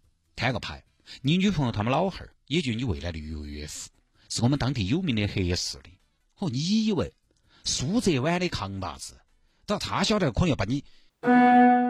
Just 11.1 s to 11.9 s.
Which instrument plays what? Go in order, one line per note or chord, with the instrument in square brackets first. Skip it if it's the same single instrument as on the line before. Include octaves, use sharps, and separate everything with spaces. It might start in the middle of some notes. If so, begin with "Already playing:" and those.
[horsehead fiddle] B3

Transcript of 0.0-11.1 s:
摊个牌，你女朋友他们老汉儿，也就你未来的岳岳父，是我们当地有名的黑势力。哦，你以为苏浙湾的扛把子，只要他晓得，可能要把你，